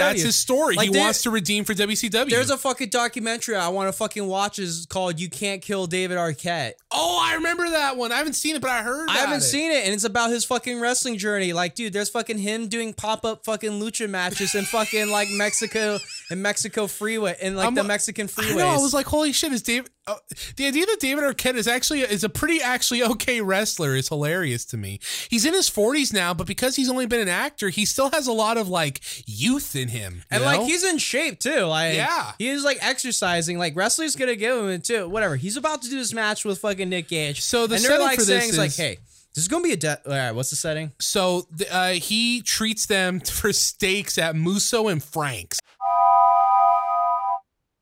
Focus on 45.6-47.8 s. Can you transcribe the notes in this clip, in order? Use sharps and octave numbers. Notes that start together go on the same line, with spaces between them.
F5 G5 B5 D#6